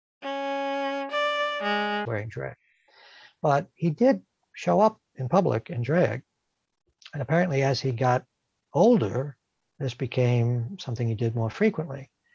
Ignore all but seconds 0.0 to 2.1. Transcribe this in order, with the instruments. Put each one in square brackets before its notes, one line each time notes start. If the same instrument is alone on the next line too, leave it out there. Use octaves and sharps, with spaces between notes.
[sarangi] C#4
D5
G#3